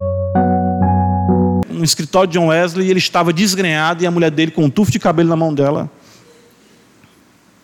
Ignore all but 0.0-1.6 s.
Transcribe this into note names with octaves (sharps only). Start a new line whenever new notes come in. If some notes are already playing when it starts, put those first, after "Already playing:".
Already playing: F#2 C#5
F#3 B3 F#5
F#2 G#5
F#3 B3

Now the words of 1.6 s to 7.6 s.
no, escritório de John Wesley, e ele estava desgrenhado e a mulher dele com um tufo de cabelo na mão dela.